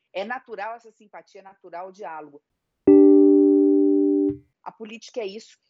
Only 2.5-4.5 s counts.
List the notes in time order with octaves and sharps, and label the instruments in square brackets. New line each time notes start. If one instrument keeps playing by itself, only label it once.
[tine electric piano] D4 G4